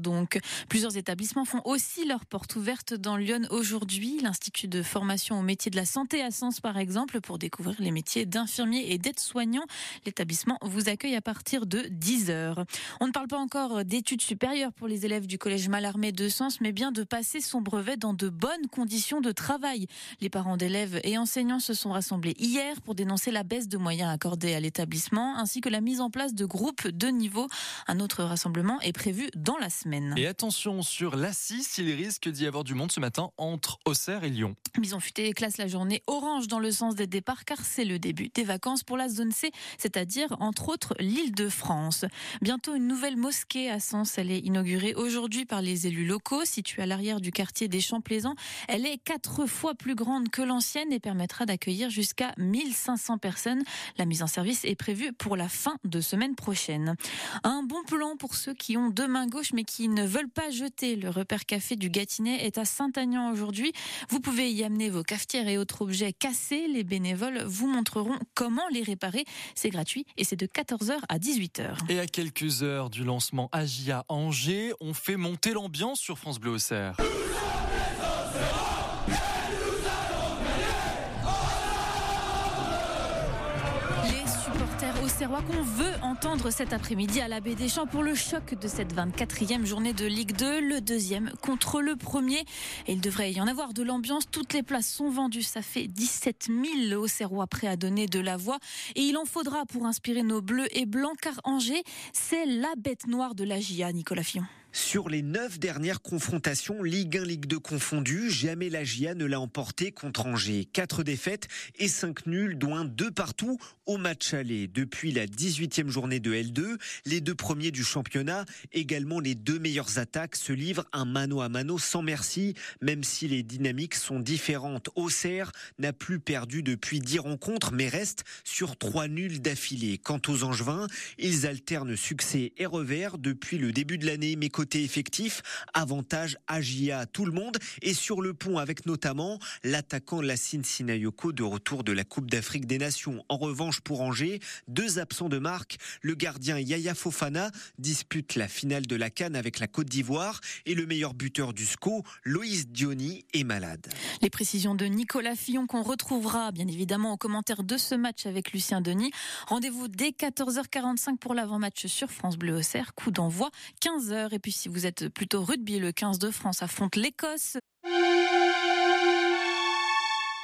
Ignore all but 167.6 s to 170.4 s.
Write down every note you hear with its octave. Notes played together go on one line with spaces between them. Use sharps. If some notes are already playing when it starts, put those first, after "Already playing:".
F4 F#5 G5
A5 C#6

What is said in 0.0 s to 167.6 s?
Donc, plusieurs établissements font aussi leurs portes ouvertes dans Lyon aujourd'hui. L'Institut de formation au métier de la santé à Sens, par exemple, pour découvrir les métiers d'infirmier et d'aide-soignant. L'établissement vous accueille à partir de 10h. On ne parle pas encore d'études supérieures pour les élèves du collège Mallarmé de Sens, mais bien de passer son brevet dans de bonnes conditions de travail. Les parents d'élèves et enseignants se sont rassemblés hier pour dénoncer la baisse de moyens accordés à l'établissement, ainsi que la mise en place de groupes de niveau. Un autre rassemblement est prévu dans la semaine. Et attention sur l'Assis, il risque d'y avoir du monde ce matin entre Auxerre et Lyon. Bison Futé classe la journée orange dans le sens des départs car c'est le début des vacances pour la zone C, c'est-à-dire entre autres l'île de France. Bientôt une nouvelle mosquée à Sens, elle est inaugurée aujourd'hui par les élus locaux, située à l'arrière du quartier des Champs Plaisants. Elle est quatre fois plus grande que l'ancienne et permettra d'accueillir jusqu'à 1500 personnes. La mise en service est prévue pour la fin de semaine prochaine. Un bon plan pour ceux qui ont deux mains gauches mais qui ne veulent pas jeter. Le repère café du Gâtinais est à Saint-Agnan aujourd'hui. Vous pouvez y amener vos cafetières et autres objets cassés. Les bénévoles vous montreront comment les réparer. C'est gratuit et c'est de 14h à 18h. Et à quelques heures du lancement Agia Angers, on fait monter l'ambiance sur France Bleu Auxerre. Qu'on veut entendre cet après-midi à la Baie des Champs pour le choc de cette 24e journée de Ligue 2, le deuxième contre le premier. Et il devrait y en avoir de l'ambiance. Toutes les places sont vendues. Ça fait 17 000 Auxerrois prêts à donner de la voix. Et il en faudra pour inspirer nos bleus et blancs car Angers, c'est la bête noire de la GIA, Nicolas Fillon. Sur les neuf dernières confrontations, Ligue 1, Ligue 2 confondues, jamais la GIA ne l'a emporté contre Angers. Quatre défaites et cinq nuls, dont un deux partout au match aller. Depuis la 18e journée de L2, les deux premiers du championnat, également les deux meilleures attaques, se livrent un mano à mano sans merci, même si les dynamiques sont différentes. Auxerre n'a plus perdu depuis dix rencontres, mais reste sur trois nuls d'affilée. Quant aux Angevins, ils alternent succès et revers depuis le début de l'année, côté effectif, avantage Agia à tout le monde et sur le pont avec notamment l'attaquant Lassine Sinayoko de retour de la Coupe d'Afrique des Nations. En revanche, pour Angers, deux absents de marque, le gardien Yaya Fofana dispute la finale de la Cannes avec la Côte d'Ivoire et le meilleur buteur du SCO, Loïs Diony, est malade. Les précisions de Nicolas Fillon qu'on retrouvera bien évidemment aux commentaires de ce match avec Lucien Denis. Rendez-vous dès 14h45 pour l'avant-match sur France Bleu Auxerre. Coup d'envoi 15h. Et si vous êtes plutôt rugby, le 15 de France affronte l'Écosse.